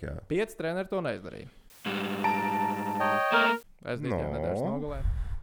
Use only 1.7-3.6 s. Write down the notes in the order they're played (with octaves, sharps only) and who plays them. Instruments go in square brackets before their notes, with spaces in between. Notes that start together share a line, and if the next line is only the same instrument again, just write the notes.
[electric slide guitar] G#2 G3
[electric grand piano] A5 A#5 D7
[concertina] C#5 D#5 G5
[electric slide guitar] A3 A#3 [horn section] A#4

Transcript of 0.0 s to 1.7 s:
Jā. Pieci treneri to neizdarīja.